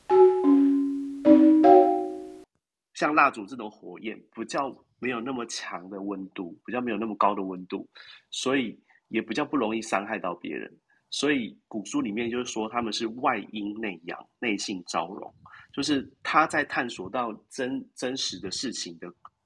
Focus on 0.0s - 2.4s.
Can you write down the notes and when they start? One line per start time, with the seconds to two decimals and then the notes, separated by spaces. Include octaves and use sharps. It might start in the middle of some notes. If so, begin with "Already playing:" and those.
0.10 F#4 G#5
0.44 C#4
1.25 C4 D#4 D5
1.63 F#4 C#5 F5 G5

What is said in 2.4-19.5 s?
像蜡烛这种火焰，比较没有那么强的温度，比较没有那么高的温度，所以也比较不容易伤害到别人。所以古书里面就是说他们是外阴内阳，内性招容，就是他在探索到真真实的事情的